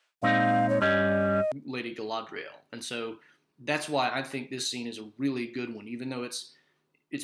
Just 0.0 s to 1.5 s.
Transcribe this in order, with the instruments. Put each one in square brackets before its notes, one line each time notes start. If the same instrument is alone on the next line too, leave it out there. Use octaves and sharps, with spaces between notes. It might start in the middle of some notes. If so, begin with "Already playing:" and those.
[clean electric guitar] A#2 G#3 C4 D#4 [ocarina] F5
[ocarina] C#5
[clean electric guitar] G2 G3 C#4 [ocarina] D#5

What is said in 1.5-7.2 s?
Lady Galadriel. And so that's why I think this scene is a really good one, even though it's it's